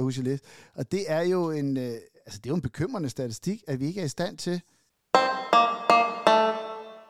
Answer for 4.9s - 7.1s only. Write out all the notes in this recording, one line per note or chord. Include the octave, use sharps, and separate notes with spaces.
C4
A#3
A#3
A3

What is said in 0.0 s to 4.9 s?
jeg huske lidt. Og det er jo en, øh, altså det er jo en bekymrende statistik, at vi ikke er i stand til